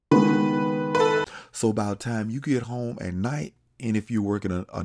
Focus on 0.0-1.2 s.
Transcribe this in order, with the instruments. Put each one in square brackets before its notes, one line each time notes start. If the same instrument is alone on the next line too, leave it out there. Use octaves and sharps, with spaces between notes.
[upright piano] D#3 G#3 B3 [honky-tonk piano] B4
[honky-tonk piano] B4
A4